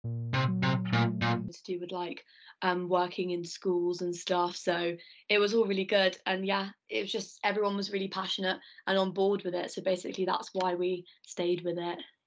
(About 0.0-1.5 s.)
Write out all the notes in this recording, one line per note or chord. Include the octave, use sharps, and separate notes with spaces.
A#2
C3
F#3
C3
A#2 A3
A#2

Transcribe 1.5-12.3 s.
to do with like um, working in schools and stuff. So it was all really good. And yeah, it was just everyone was really passionate and on board with it. So basically, that's why we stayed with it.